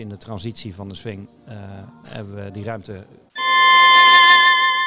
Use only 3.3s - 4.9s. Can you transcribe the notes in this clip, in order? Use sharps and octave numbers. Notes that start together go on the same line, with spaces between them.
C6 A6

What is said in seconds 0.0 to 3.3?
in de transitie van de swing, eh, hebben we die ruimte